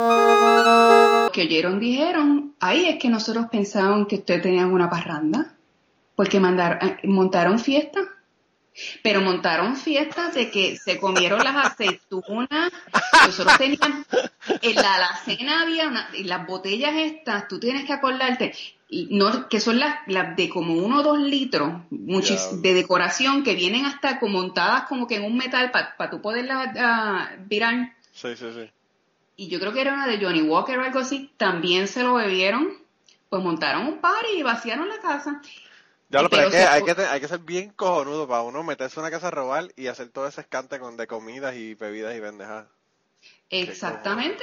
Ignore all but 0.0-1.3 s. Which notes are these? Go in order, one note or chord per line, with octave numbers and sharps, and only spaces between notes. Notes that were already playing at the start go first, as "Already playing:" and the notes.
Already playing: A#3
D#6
G#4
D#6
A#3
E6
F#6
A#3 E6
G#4
A#3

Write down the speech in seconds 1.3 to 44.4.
que oyeron dijeron, ay, es que nosotros pensábamos que ustedes tenían una parranda, porque mandaron, eh, montaron fiesta. Pero montaron fiestas de que se comieron las aceitunas. Nosotros teníamos, en la alacena había una, y las botellas estas, tú tienes que acordarte, y no, que son las, las de como uno o dos litros, muchis, de decoración, que vienen hasta como montadas como que en un metal para tú poderlas ah, virar. Sí, sí, sí. Y yo creo que era una de Johnny Walker o algo así, también se lo bebieron, pues montaron un party y vaciaron la casa. Ya lo, Pero hay que, hay, que, hay que ser bien cojonudo para uno meterse a una casa a robar y hacer todo ese escante con, de comidas y bebidas y pendejadas. Exactamente,